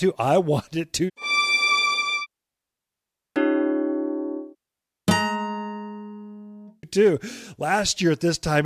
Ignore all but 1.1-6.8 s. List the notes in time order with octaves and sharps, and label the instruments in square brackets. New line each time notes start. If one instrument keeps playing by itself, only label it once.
[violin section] D6
[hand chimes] C#4 D#4 F4 G4 C#5
[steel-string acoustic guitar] G#3 A#5